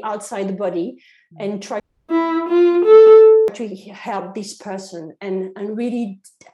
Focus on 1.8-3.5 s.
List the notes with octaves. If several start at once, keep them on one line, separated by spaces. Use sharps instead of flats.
E4
F4
A4